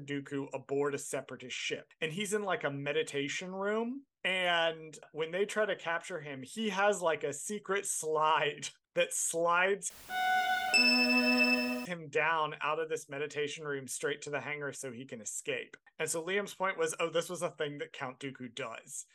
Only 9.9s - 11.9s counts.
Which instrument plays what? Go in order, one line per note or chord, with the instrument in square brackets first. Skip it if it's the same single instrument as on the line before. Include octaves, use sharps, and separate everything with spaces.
[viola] F5 F#5
[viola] B3 D#5 [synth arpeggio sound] E7